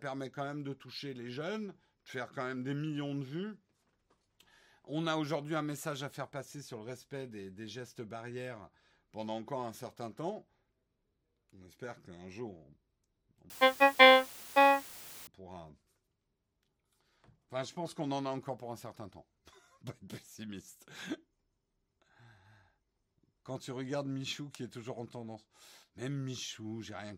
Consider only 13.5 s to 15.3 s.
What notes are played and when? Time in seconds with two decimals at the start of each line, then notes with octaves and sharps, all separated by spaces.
13.62 C4
13.81 C#4
14.00 C4
14.57 C#4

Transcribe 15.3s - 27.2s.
pourra... Enfin, je pense qu'on en a encore pour un certain temps. Pas être pessimiste. quand tu regardes Michou qui est toujours en tendance. Même Michou, j'ai rien